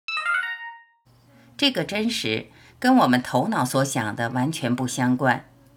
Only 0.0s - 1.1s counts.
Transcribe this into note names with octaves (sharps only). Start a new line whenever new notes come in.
E6
D#5
F5
F#5
A#5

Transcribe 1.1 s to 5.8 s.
这个真实跟我们头脑所想的完全不相关。